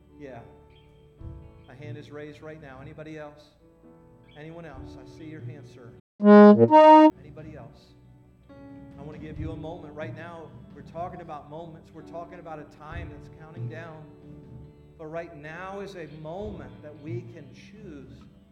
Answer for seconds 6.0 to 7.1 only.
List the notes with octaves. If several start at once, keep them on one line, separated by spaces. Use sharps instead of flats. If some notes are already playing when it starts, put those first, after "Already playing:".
G#3
A#2
D#4